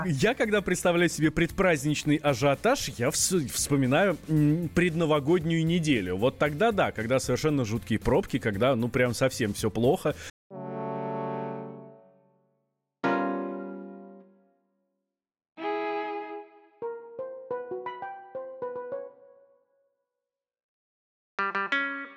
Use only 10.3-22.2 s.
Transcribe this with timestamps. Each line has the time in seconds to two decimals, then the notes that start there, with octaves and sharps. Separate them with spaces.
10.53 C#3 F#3 G3 A3
13.04 G3 B3 C#4 F4 A#4
15.58 E4 G#4
16.82 A#4
17.19 C5
17.51 B4
17.71 F#4
17.86 B5
18.02 G5
18.35 C5
18.62 B4
18.76 B4
18.92 C#5
21.39 G3
21.55 G3
21.72 C#4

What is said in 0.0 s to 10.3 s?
Как, я когда представляю себе предпраздничный ажиотаж, я вспоминаю предновогоднюю неделю. Вот тогда да, когда совершенно жуткие пробки, когда ну прям совсем все плохо,